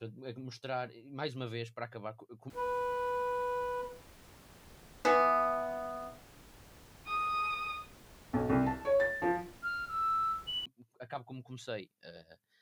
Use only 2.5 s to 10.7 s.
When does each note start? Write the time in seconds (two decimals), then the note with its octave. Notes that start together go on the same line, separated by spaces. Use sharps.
2.56 B4
5.05 E3 B3
7.08 D#6
8.33 B1
8.49 C2
8.66 A5
8.85 C#5
9.00 A6
9.22 F3
9.63 F6
9.89 E6
10.47 F#7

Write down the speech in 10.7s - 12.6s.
acabo como comecei, uh,